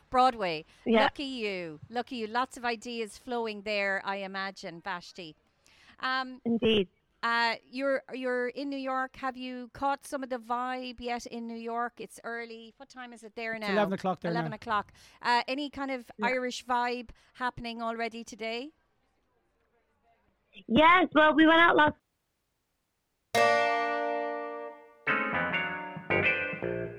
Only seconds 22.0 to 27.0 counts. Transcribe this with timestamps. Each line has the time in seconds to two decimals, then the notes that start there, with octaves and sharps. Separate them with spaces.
23.35 A#3 D4
25.07 G#3 A3 C4 C#4 D#4 A4
25.33 F2 E3 B3 C4
25.53 F#3 D4 C#5 F5
26.10 G1 F2 G#3 G4 C#5
26.23 D4 B4 C5 G5
26.62 A#1